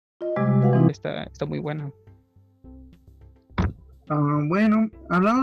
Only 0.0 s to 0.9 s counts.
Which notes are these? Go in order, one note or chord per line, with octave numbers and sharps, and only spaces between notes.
F4 D#5
C3 G3 G#3 G4 D6 G#6
F#4 B4 F5 F#5
E3 C4 D#4 E4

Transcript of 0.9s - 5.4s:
está, está muy buena. Ah, bueno, hablando